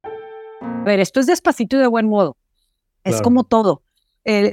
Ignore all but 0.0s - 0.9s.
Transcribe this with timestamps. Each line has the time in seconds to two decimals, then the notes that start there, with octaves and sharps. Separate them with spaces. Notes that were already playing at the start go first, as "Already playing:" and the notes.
0.04 A4 G5
0.61 F2 A#2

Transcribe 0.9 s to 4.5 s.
ver, esto es despacito y de buen modo. Es como todo. Eh,